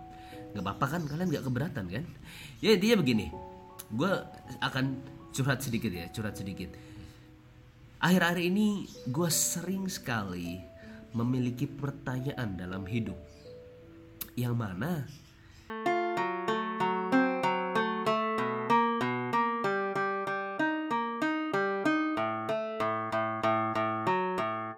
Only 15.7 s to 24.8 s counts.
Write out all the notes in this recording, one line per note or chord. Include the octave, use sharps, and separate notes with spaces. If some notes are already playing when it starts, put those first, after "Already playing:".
Already playing: A3
F4
F#3
A3
F#3
C4
F#3
A3
A3
B2
A#3
B2
A#3
G3
G3
G3
D#4
A#3
D#4
G3
D#4
A2
A3
A2
A2
A2
A2
F#3
A2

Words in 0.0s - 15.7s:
Gak apa-apa kan kalian gak keberatan kan? Ya intinya begini, gue akan curhat sedikit ya, curhat sedikit. Akhir-akhir ini gue sering sekali memiliki pertanyaan dalam hidup yang mana